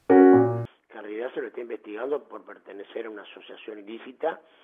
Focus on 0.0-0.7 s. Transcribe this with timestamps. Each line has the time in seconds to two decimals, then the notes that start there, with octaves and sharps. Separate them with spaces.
0.09 C#4 F#4 A#4
0.33 A#2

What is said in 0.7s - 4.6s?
que en realidad se lo está investigando por pertenecer a una asociación ilícita